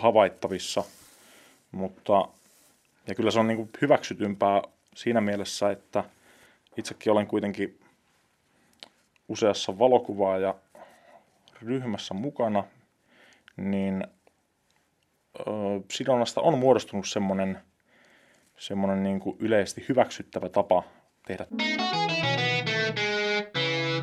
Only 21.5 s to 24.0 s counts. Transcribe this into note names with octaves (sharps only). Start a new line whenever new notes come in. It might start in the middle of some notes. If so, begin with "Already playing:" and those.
Already playing: A3 B3 C#4
D#4
A3 F#4
E3 G#4
D#3 E4
B2 C#4
B3
A3
G#3
C#3 E3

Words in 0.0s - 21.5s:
havaittavissa, mutta ja kyllä se on niin kuin hyväksytympää siinä mielessä, että itsekin olen kuitenkin useassa valokuvaa ja ryhmässä mukana, niin sidonnasta on muodostunut semmoinen, semmoinen niin kuin yleisesti hyväksyttävä tapa tehdä